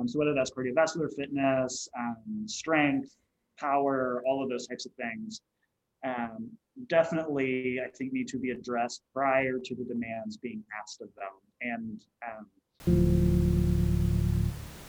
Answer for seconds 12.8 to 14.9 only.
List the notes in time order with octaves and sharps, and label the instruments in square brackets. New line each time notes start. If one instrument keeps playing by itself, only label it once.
[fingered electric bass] D1 A#1 A2 F3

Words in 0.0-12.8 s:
Um, so whether that's cardiovascular fitness, um, strength, power, all of those types of things, um, definitely I think need to be addressed prior to the demands being asked of them. And um,